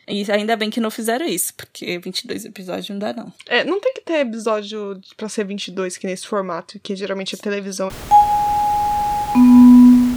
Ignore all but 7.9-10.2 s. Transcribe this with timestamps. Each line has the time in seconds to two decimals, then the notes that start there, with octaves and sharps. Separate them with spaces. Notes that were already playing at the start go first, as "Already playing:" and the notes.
8.11 G#5
9.35 B3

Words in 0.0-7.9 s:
E ainda bem que não fizeram isso, porque 22 episódios não dá, não. É, não tem que ter episódio pra ser 22, que nesse formato, que geralmente é televisão.